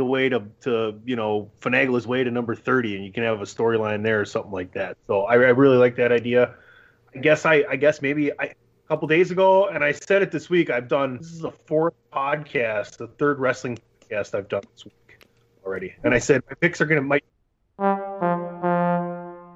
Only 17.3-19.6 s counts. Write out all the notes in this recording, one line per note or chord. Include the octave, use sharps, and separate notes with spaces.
G3
F3
F3